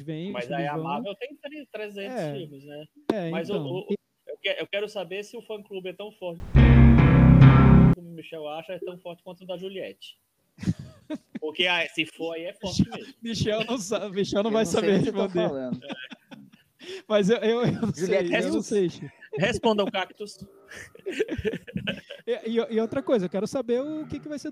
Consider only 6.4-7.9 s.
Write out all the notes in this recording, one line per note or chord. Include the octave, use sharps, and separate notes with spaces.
C2 C3 E3 A#3
C2 C3 E3 A#3
C2 C3 E3 A#3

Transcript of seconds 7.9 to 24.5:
como o Michel acha, é tão forte quanto o da Juliette. Porque ah, se for aí é forte mesmo. Michel não sabe, Michel não eu vai não saber responder. Mas eu, eu, eu não Juliette, sei, eu não sei. Responda o cactus. E, e, e, outra coisa, eu quero saber o que, que vai ser